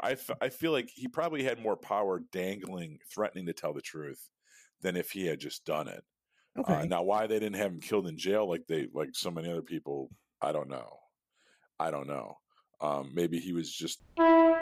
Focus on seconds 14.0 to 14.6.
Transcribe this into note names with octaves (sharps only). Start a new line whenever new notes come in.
E4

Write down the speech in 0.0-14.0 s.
I, f- I feel like he probably had more power dangling, threatening to tell the truth than if he had just done it. Uh, okay. Uh, now, why they didn't have him killed in jail like they like so many other people, I don't know. I don't know. Um, maybe he was just